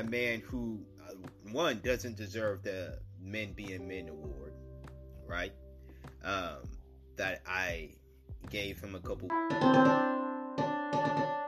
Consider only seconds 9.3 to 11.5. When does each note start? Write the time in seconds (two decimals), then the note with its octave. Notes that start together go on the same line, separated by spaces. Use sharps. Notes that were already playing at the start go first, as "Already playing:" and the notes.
Already playing: E4
9.50 D4
9.61 C4
9.74 C4
9.85 D4
10.58 D4
10.93 D4
11.05 D4
11.17 D4